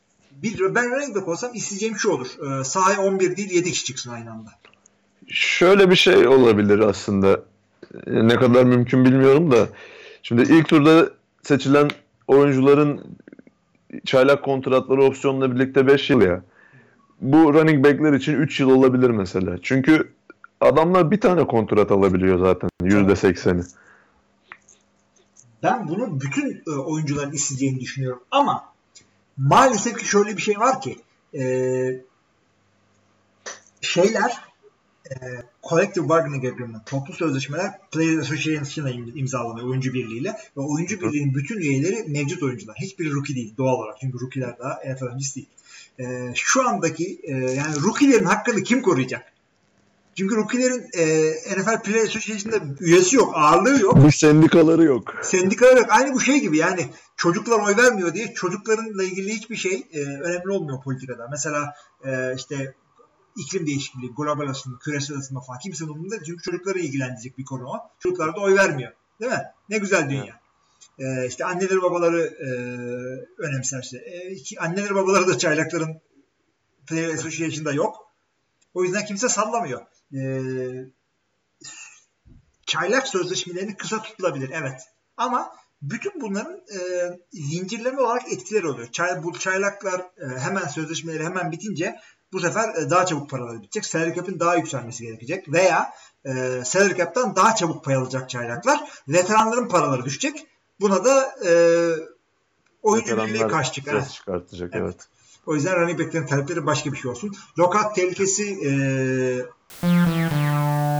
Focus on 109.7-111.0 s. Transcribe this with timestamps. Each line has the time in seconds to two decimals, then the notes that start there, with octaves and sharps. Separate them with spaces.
109.83 F3
110.06 E3
110.31 D3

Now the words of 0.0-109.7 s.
Bir, ben running back olsam isteyeceğim şu olur. E, sahaya 11 değil 7 kişi çıksın aynı anda. Şöyle bir şey olabilir aslında. Ne kadar mümkün bilmiyorum da. Şimdi ilk turda seçilen oyuncuların çaylak kontratları opsiyonla birlikte 5 yıl ya. Bu running back'ler için 3 yıl olabilir mesela. Çünkü adamlar bir tane kontrat alabiliyor zaten %80'i. Ben bunu bütün e, oyuncuların isteyeceğini düşünüyorum. Ama maalesef ki şöyle bir şey var ki e, şeyler e, Collective Bargaining Agreement, toplu sözleşmeler Player Association'la im- imzalanıyor oyuncu birliğiyle ve oyuncu birliğinin bütün üyeleri mevcut oyuncular. Hiçbiri rookie değil doğal olarak çünkü rookie'ler daha NFL öncesi değil. E, şu andaki e, yani rookie'lerin hakkını kim koruyacak? Çünkü rookie'lerin e, NFL Player Association'da üyesi yok, ağırlığı yok Bir sendikaları yok. sendikalar yok. Aynı bu şey gibi yani çocuklar oy vermiyor diye çocuklarla ilgili hiçbir şey e, önemli olmuyor politikada. Mesela e, işte iklim değişikliği, global ısınma, küresel ısınma falan kimsenin umurunda değil. Çünkü çocukları ilgilendirecek bir konu o. Çocuklar da oy vermiyor. Değil mi? Ne güzel dünya. E, işte anneleri babaları e, önemserse. E, anneleri babaları da çaylakların Player Association'da yok. O yüzden kimse sallamıyor. E, çaylak sözleşmelerinin kısa tutulabilir. Evet. Ama bütün bunların e, zincirleme olarak etkileri oluyor. Çay, bu çaylaklar e, hemen sözleşmeleri hemen bitince bu sefer e, daha çabuk paraları bitecek. Salary cap'in daha yükselmesi gerekecek. Veya e, salary cap'tan daha çabuk pay alacak çaylaklar. Veteranların paraları düşecek. Buna da e, oyuncu birliği karşı Evet. çıkartacak evet. evet. O yüzden running back'lerin talepleri başka bir şey olsun. Lockout tehlikesi e,